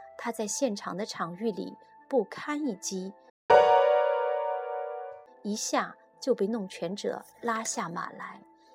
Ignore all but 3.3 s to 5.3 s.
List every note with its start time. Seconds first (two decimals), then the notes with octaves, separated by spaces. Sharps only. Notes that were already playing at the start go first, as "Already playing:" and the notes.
3.50 A#4 B4 C#5 D5 F#5 A#5